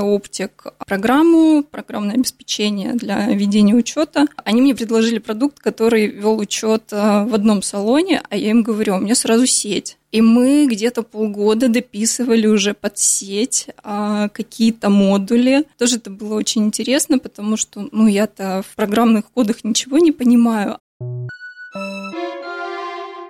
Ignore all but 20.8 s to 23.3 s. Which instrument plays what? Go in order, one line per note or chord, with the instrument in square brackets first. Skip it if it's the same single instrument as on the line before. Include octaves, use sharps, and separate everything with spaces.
[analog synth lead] B2
F#6
[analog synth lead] G3 [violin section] E6
[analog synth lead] E4 [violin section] F4 C#5
[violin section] F4 G4 [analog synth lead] F6
[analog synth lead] C6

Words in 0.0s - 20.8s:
оптик программу, программное обеспечение для ведения учета. Они мне предложили продукт, который вел учет э, в одном салоне, а я им говорю, у меня сразу сеть. И мы где-то полгода дописывали уже под сеть а, какие-то модули. Тоже это было очень интересно, потому что, ну, я-то в программных кодах ничего не понимаю,